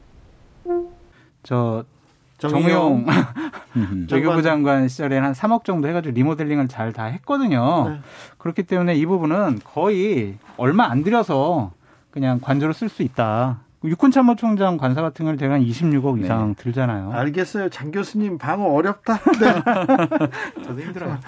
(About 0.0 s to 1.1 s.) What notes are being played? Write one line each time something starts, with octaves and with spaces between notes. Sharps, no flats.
F4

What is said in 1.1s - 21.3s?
저 정용 외교부 장관 시절에 한 3억 정도 해가지고 리모델링을 잘 다 했거든요. 네. 그렇기 때문에 이 부분은 거의 얼마 안 들여서 그냥 관조로 쓸 수 있다. 육군참모총장 관사 같은 걸 대략 26억 네. 이상 들잖아요. 알겠어요. 장 교수님 방어 어렵다. 네. 저도 힘들어요.